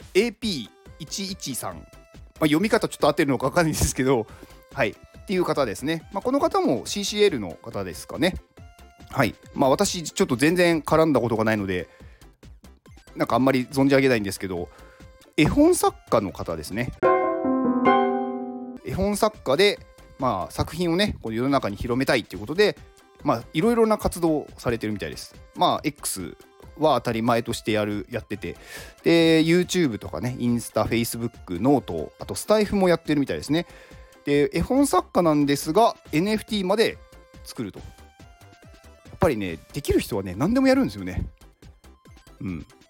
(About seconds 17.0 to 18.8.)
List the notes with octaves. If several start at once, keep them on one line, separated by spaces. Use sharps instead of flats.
E4 F#4 C5 F#5
E4
C4
B3
B3 G4 C5 F#5 C6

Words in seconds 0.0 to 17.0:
AP113、まあ、読み方ちょっと合ってるのか分かんないんですけどはい。っていう方ですね、まあ、この方も CCL の方ですかね。はい。まあ私ちょっと全然絡んだことがないのでなんかあんまり存じ上げないんですけど絵本作家の方ですね。